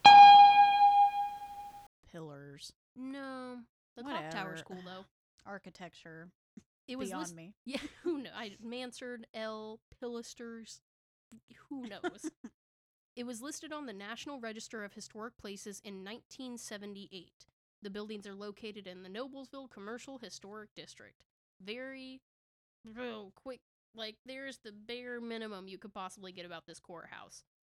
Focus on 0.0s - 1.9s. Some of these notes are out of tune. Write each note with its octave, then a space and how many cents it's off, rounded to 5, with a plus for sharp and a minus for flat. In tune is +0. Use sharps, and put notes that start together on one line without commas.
G#5 -40